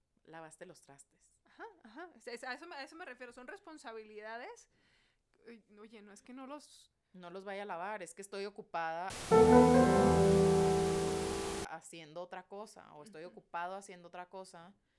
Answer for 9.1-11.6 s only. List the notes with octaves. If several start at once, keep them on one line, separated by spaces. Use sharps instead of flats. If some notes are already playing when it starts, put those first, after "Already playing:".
E2 A4
B3
B4
B3
C5
G3
E2
G3